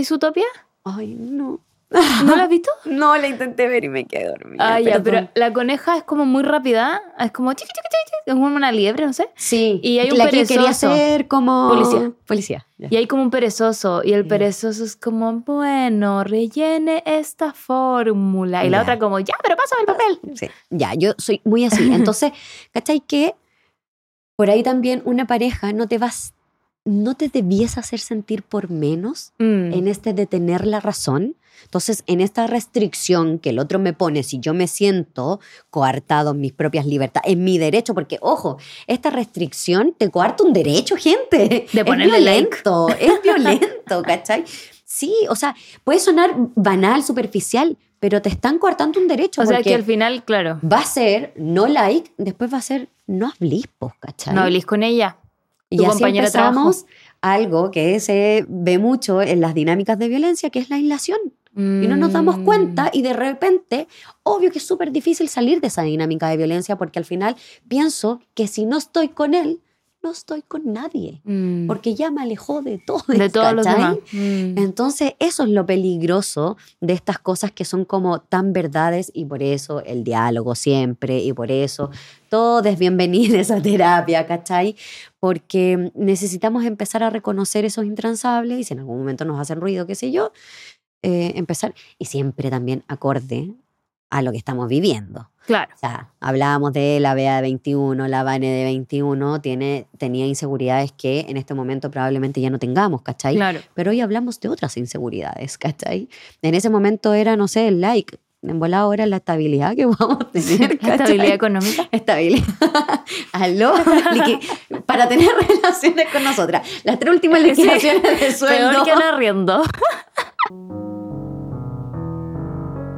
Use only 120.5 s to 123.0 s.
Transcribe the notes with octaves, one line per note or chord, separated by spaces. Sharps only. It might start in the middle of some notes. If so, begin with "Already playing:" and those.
Already playing: F#3
G#2
F#1
B2
E2
F#1
C#4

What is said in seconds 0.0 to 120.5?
Zootopia? Ay, no. ¿No la has visto? No, la intenté ver y me quedé dormida. Ah, ya, pero la coneja es como muy rápida. Es como chiqui, chiqui, chiqui, es como una liebre, no sé. Sí, y hay un la que quería perezoso. ser como. Policía. Policía. Y hay como un perezoso. Y el perezoso es como, bueno, rellene esta fórmula. Y la otra como, ya, pero pásame el papel. Sí, ya, yo soy muy así. Entonces, ¿cachai? Que por ahí también una pareja no te vas, no te debías hacer sentir por menos Mm. en este de tener la razón. Entonces, en esta restricción que el otro me pone, si yo me siento coartado en mis propias libertades, en mi derecho, porque ojo, esta restricción te coarta un derecho, gente. De es ponerle like. violento, es violento, ¿cachai? Sí, o sea, puede sonar banal, superficial, pero te están coartando un derecho. O sea que al final, claro, va a ser no like, después va a ser no hablís, po, ¿cachai? no hablís con ella. y tu así de trabajo. empezamos algo que se ve mucho en las dinámicas de violencia, que es la aislación. Y no nos damos Mm. cuenta y de repente, obvio que es súper difícil salir de esa dinámica de violencia porque al final pienso que si no estoy con él, no estoy con nadie. Mm. Porque ya me alejó de todo. de todos demás. Mm. Entonces, eso es lo peligroso de estas cosas que son como tan verdades y por eso el diálogo siempre y por eso todo es bienvenido esa terapia, ¿cachai? Porque necesitamos empezar a reconocer esos intransables y si en algún momento nos hacen ruido, qué sé yo, eh, empezar y siempre también acorde a lo que estamos viviendo. Claro. O sea, hablábamos de la Bea de 21, la Vane de 21, tiene, tenía inseguridades que en este momento probablemente ya no tengamos, ¿cachai? Claro. Pero hoy hablamos de otras inseguridades, ¿cachai? En ese momento era, no sé, el like. En volado ahora la estabilidad que vamos a tener, ¿cachai? Estabilidad económica. Estabilidad. Aló. Para tener relaciones con nosotras. Las tres últimas liquidaciones de sueldo. Peor que un arriendo.